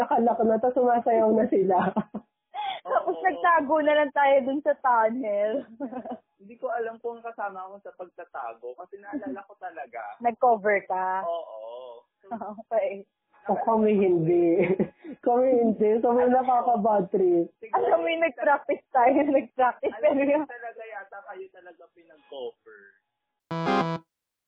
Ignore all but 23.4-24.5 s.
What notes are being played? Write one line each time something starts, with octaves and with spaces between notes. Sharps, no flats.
E3
G3 C4 F4 G#4
E3